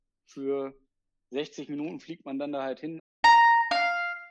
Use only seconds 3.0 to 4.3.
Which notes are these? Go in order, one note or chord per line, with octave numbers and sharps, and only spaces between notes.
A#5
F5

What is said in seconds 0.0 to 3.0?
Für 60 Minuten fliegt man dann da halt hin.